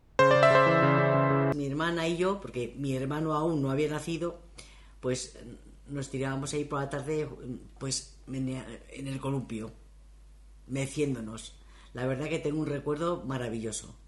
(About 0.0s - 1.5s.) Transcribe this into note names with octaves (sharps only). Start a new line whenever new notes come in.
C#3 C5
D5
C#3
E5
C#3 C5
E3
C#3
C#3
C#3
C#3